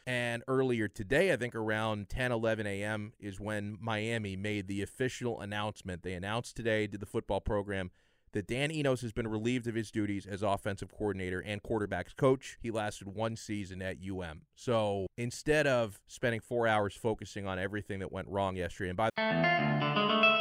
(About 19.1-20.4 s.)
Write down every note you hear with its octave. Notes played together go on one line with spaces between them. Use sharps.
A3
E2
F4
D2
D3
G#3
A3
E5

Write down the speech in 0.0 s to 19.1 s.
And earlier today, I think around 10, 11 a.m., is when Miami made the official announcement. They announced today, did the football program that Dan Enos has been relieved of his duties as offensive coordinator and quarterbacks coach. He lasted one season at UM. So instead of spending four hours focusing on everything that went wrong yesterday, and by